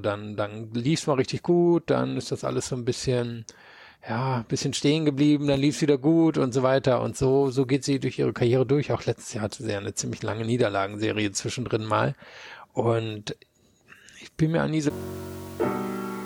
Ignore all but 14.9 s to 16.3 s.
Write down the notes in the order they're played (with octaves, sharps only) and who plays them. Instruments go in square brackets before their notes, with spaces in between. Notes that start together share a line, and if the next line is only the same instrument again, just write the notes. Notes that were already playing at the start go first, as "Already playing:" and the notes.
Already playing: [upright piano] F#1 F#2 F#3
B2 G3 D#4 F#4 A4